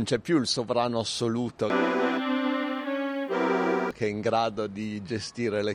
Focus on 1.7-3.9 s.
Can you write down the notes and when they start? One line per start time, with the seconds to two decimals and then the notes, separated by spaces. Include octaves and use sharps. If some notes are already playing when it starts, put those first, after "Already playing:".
Already playing: F#3 B3 C4 D4 E4 G4 B4
1.99 C4 D4
2.86 C#4
3.29 F#3 B3 C4 E4 G4 A#4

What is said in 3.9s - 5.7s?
che è in grado di gestire le